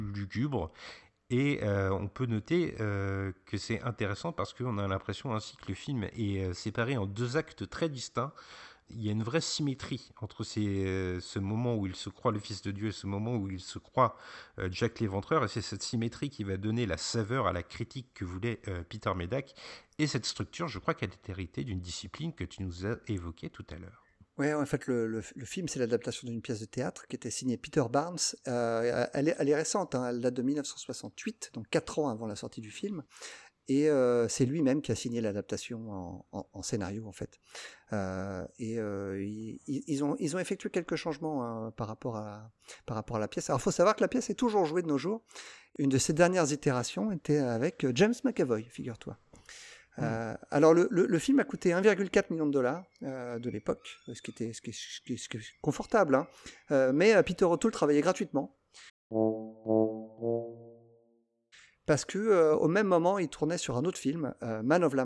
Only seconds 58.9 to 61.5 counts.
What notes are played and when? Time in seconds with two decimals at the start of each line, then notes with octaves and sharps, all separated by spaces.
59.12 A2
59.67 A2
60.21 A#2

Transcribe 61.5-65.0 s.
parce que euh, au même moment il tournait sur un autre film, Man of La